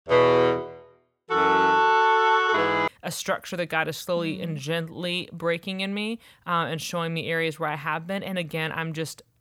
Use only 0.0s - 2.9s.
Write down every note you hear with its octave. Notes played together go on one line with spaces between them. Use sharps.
E2 B2
F#2 E3 F#4 A4
A4
G#2 E3 E4 G#4